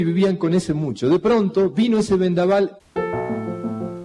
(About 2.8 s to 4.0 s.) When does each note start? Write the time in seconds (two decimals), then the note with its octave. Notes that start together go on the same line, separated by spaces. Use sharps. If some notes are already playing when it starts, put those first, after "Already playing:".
2.96 F3 A4
3.13 B1
3.29 A2
3.46 F3
3.64 A2
3.80 F3